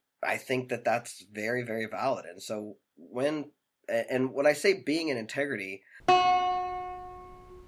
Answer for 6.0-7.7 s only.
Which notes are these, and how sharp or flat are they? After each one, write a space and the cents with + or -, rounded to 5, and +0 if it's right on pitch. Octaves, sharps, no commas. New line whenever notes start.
F#4 -30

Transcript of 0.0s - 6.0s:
I think that that's very very valid. And so when and when I say being in integrity,